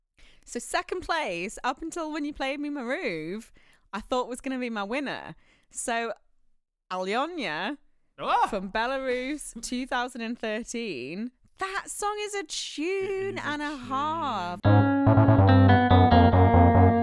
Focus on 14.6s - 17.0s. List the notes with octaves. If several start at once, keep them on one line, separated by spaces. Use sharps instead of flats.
G#2 C#4
A2
A2
A2
G2
C4
B3
F#2 B3
F2 A#3
F#2 A#3
F2
F#2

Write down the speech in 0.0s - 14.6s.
So second place, up until when you played me Maruv, I thought was to be my winner. So Alyona Ah! from Belarus 2013. That song is a tune is and a half.